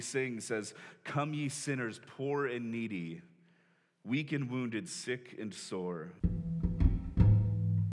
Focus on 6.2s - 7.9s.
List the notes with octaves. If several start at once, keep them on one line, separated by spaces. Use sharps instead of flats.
E3
E3
C4 C#4
G#2 E3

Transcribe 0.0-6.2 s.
sing says, "Come ye sinners, poor and needy, weak and wounded, sick and sore.